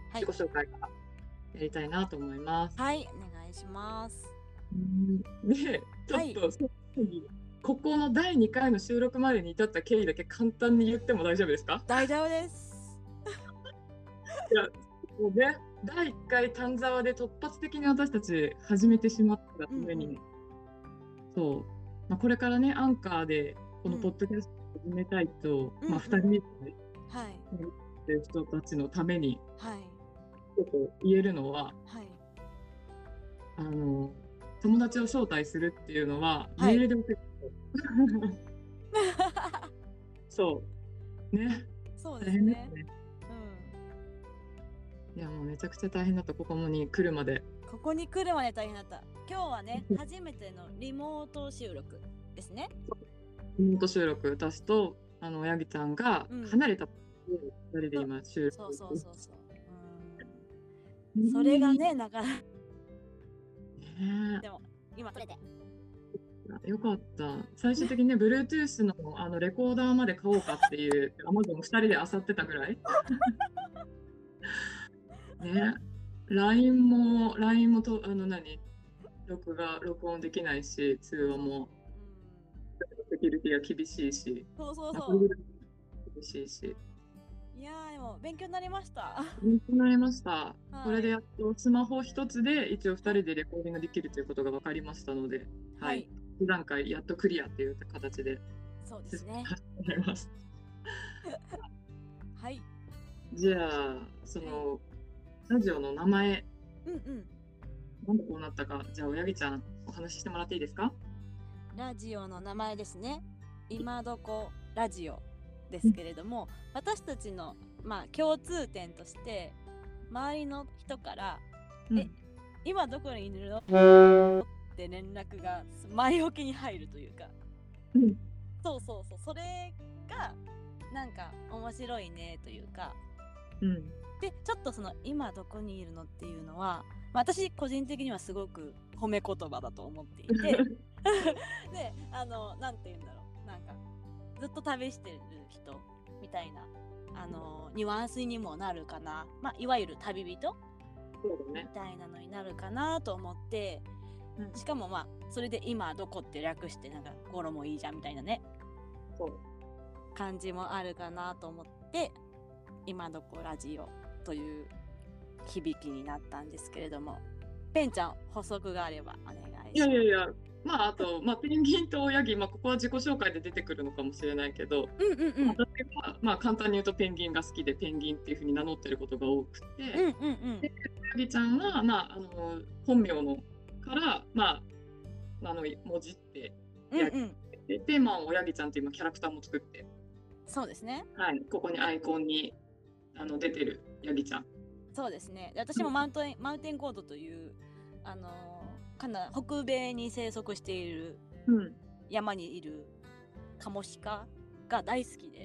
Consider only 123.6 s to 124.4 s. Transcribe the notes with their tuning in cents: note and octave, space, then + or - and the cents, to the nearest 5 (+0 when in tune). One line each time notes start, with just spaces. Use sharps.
F#3 +30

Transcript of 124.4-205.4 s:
って連絡が前置きに入るというか。うん。そうそうそう。それがなんか面白いねというか。うん。でちょっとその今どこにいるのっていうのは、まあ私個人的にはすごく褒め言葉だと思っていて。であのなんて言うんだろう。なんかずっと旅してる人みたいなあのニュアンスにもなるかな、まあ、いわゆる旅人みね。たいなのになるかなと思ってうん。しかもまあそれで今どこって略してなんか語呂もいいじゃんみたいなね。そう。感じもあるかなと思って今どこラジオという響きになったんですけれども。ペンちゃん補足があればお願いします。いやいやいや、まあ、あと、 まあ、ペンギンとおやぎ、まあ、ここは自己紹介で出てくるのかもしれないけど、うんうんうん。私は、まあ、簡単に言うとペンギンが好きで、ペンギンっていうふうに名乗ってることが多くて、うんうんうん。おやぎちゃんは、まあ、あの、本名のから、まあ、あの、文字ってうんうん。まあ、おやぎちゃんっていう今キャラクターも作って、そうですね。はい、ここにアイコンにあの出てるヤギちゃん。そうですね。で私もマウントンマウンテンコードというあのーかな北米に生息しているうん。山にいるカモシカが大好きで。